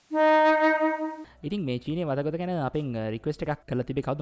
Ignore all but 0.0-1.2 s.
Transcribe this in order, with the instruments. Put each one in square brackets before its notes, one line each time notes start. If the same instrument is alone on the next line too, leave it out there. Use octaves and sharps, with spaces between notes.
[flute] D#4